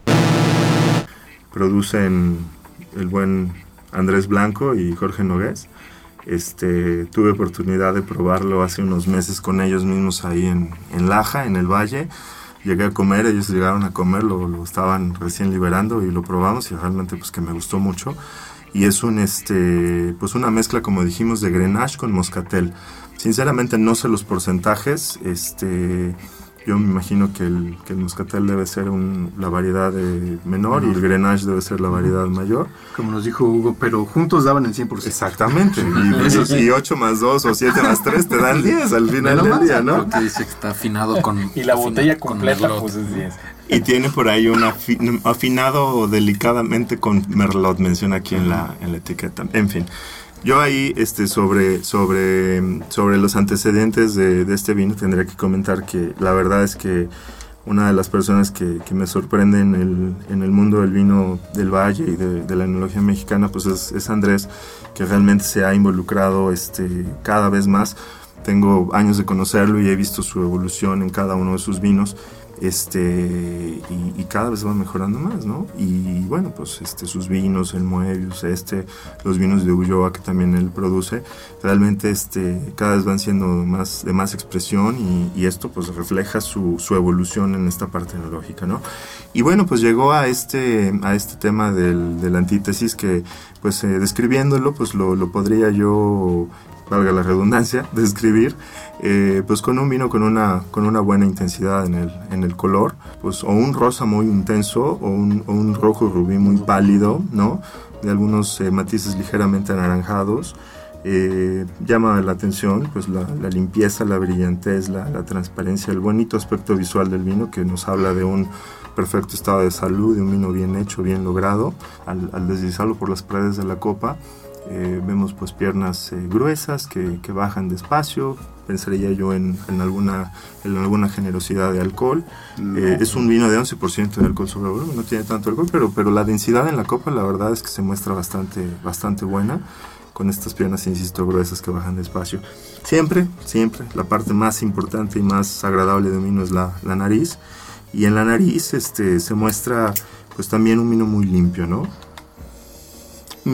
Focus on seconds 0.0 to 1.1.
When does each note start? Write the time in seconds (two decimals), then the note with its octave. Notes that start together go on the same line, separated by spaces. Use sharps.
0.07 A#2 D3 E3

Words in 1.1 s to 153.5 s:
producen el buen Andrés Blanco y Jorge Nogués. Este, tuve oportunidad de probarlo hace unos meses con ellos mismos ahí en, en Laja, en el Valle. Llegué a comer, ellos llegaron a comer, lo, lo estaban recién liberando y lo probamos y realmente pues que me gustó mucho. Y es un, este, pues una mezcla, como dijimos, de Grenache con Moscatel. Sinceramente no sé los porcentajes, este, yo me imagino que el, que el Moscatel debe ser un- la variedad de menor y el Grenache debe ser la variedad mayor. Como nos dijo Hugo, pero juntos daban el 100%. Exactamente. Y, y 8 más 2 o 7 más 3 te dan 10 al final del día, ¿no? Creo que dice que está afinado con. Y la botella con completa, merlot. pues es 10. Y tiene por ahí un afi- afinado delicadamente con Merlot, menciona aquí en la, en la etiqueta. En fin, yo ahí este, sobre, sobre, sobre los antecedentes de, de este vino tendría que comentar que la verdad es que una de las personas que, que me sorprende en el, en el mundo del vino del Valle y de, de la enología mexicana pues es, es Andrés, que realmente se ha involucrado este, cada vez más. Tengo años de conocerlo y he visto su evolución en cada uno de sus vinos este y, cada vez va mejorando más, ¿no? Y bueno, pues este sus vinos, el Moebius, este, los vinos de Ulloa que también él produce, realmente este cada vez van siendo más de más expresión y, esto pues refleja su, evolución en esta parte enológica, ¿no? Y bueno, pues llegó a este a este tema del, del antítesis que pues eh, describiéndolo pues lo, lo podría yo valga la redundancia, describir, eh, pues con un vino con una, con una buena intensidad en el, en el color, pues o un rosa muy intenso o un, o un rojo rubí muy pálido, ¿no? De algunos eh, matices ligeramente anaranjados. Eh, llama la atención pues la, la limpieza, la brillantez, la, la transparencia, el bonito aspecto visual del vino que nos habla de un perfecto estado de salud, de un vino bien hecho, bien logrado. Al, al deslizarlo por las paredes de la copa, eh, vemos pues piernas eh, gruesas que, que, bajan despacio. Pensaría yo en, en, alguna, en alguna generosidad de alcohol. No. Eh, es un vino de 11% de alcohol sobre volumen, no tiene tanto alcohol, pero, pero la densidad en la copa la verdad es que se muestra bastante, bastante buena con estas piernas, insisto, gruesas que bajan despacio. Siempre, siempre, la parte más importante y más agradable de un vino es la, la nariz. Y en la nariz este, se muestra pues también un vino muy limpio, ¿no? Un